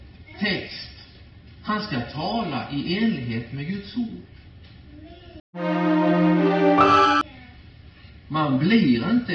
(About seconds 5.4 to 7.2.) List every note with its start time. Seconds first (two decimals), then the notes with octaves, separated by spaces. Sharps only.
5.53 F3 D#4
6.32 D4 G4
6.78 G#5 D6 E6 F#6 G6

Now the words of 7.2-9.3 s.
Man blir inte